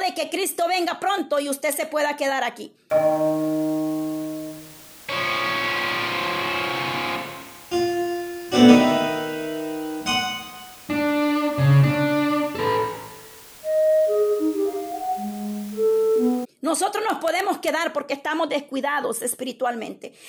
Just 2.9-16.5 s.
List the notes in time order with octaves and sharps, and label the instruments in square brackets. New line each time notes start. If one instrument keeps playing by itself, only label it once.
[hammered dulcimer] D#3 [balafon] D#5
[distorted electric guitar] F3 C#4
[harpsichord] F4
A3 B3 C4 D4 F#4
D#3 D#4 B4 E5
F#5 C6 D#6
[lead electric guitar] D4
C#3
D4
A4 B4
[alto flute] D#5
G#4
D#4
G4
F5
F#5
G#3
A4
B3